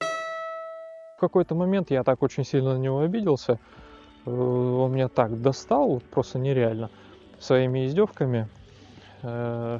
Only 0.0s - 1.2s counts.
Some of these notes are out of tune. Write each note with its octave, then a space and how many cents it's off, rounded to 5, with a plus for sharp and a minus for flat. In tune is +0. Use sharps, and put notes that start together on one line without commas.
E5 -20